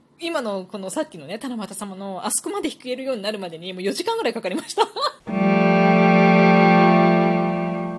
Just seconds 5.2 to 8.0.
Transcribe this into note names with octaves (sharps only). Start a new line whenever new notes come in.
F3 G3 A3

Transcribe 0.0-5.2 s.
今のこのさっきのね、七夕様のあそこまで弾けるようになるまでにもう4時間ぐらいかかりました。